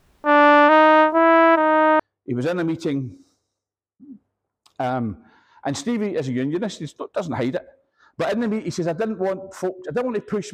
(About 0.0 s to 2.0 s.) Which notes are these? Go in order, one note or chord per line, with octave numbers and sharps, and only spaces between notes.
D4
D#4
E4
D#4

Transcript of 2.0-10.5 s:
he was in a meeting, um, and Stevie, as a unionist, he doesn't hide it. But in the meeting, he says, I didn't want folks, I didn't want to push